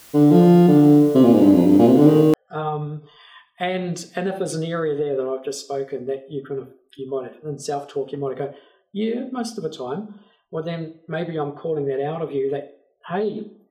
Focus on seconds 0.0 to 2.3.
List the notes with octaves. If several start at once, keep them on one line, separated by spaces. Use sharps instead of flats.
D3
F3
D3
C3
A#2
G#2
G2
F2
G2
A#2
C3
D3
D#3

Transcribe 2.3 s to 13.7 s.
Um, and and if there's an area there that I've just spoken that you kind of you might have in self talk you might have go yeah most of the time well then maybe I'm calling that out of you that hey